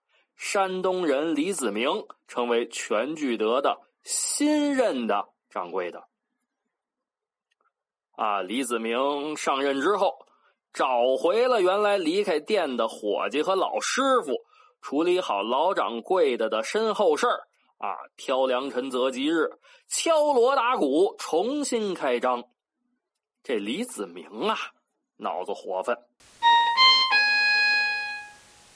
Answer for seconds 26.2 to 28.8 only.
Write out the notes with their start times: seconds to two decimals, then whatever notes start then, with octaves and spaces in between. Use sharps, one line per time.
26.43 A#5
26.77 C6
27.13 G#5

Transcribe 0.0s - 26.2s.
山东人李子明成为全聚德的新任的掌柜的。啊，李子明上任之后，找回了原来离开店的伙计和老师傅，处理好老掌柜的的身后事儿。啊，挑良辰择吉日，敲锣打鼓，重新开张。这李子明啊，脑子活泛